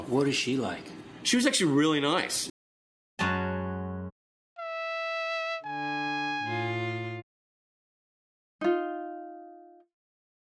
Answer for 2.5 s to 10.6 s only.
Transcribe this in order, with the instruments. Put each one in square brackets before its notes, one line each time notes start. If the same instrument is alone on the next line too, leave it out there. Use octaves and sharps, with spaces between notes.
[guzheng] F#2 G#3 C#4 F#4 A5
[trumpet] E5
[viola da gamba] D3 [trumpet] G#5
[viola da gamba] A2 F4
[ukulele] D#4 F4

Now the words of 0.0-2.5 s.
What is she like? She was actually really nice.